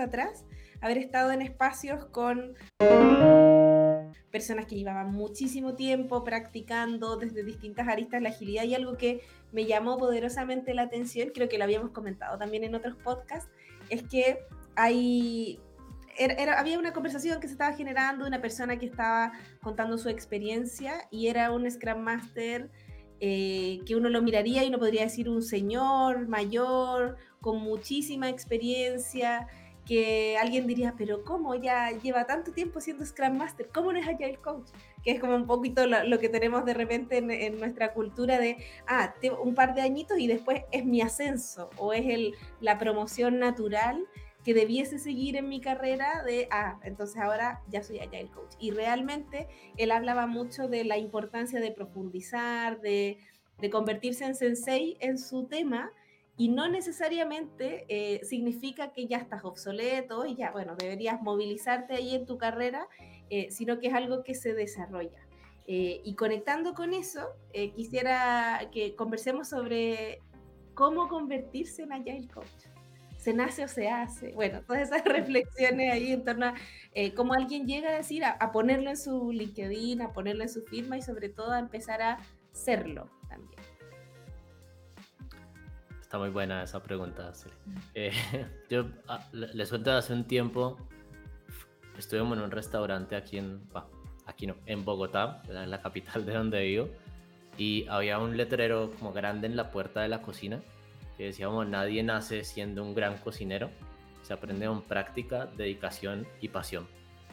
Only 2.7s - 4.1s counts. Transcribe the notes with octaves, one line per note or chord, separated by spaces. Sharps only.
G#3
A#3
C4
C#4
D#3 D#4